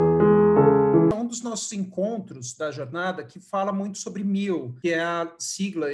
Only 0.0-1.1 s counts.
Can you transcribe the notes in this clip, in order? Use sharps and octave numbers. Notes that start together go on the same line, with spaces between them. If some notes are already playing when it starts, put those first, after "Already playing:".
Already playing: E2 G#4
G#3
C#3 A4
E3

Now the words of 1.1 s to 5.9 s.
a um dos nossos encontros da jornada que fala muito sobre MIL, que é a sigla